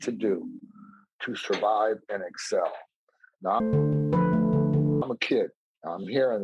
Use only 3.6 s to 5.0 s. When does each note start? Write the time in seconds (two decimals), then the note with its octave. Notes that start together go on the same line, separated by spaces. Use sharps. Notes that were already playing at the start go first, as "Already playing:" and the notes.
Already playing: A3 C5
3.73 D3
3.92 D3
4.13 F3 B4
4.33 A3
4.53 D3
4.73 D3